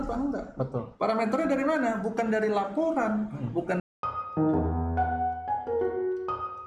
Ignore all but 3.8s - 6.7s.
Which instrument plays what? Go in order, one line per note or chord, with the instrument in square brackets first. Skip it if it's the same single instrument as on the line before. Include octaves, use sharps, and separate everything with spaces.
[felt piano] D#6
D#3
E2
F#5
G#5
A#4
F#4
D#6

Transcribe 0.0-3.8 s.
apa enggak? Betul. Parameternya dari mana? Bukan dari laporan, bukan